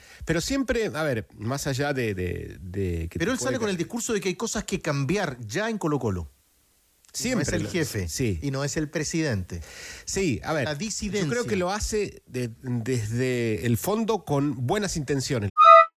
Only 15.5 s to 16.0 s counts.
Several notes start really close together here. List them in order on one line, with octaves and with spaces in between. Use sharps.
D#6 E6 E5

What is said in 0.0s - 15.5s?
Pero siempre, a ver, más allá de... de- de que Pero él sale con el discurso de que hay cosas que cambiar ya en Colo Colo. Siempre no es el jefe sí. y no es el presidente. Sí, a ver, La disidencia. yo creo que lo hace de- desde el fondo con buenas intenciones.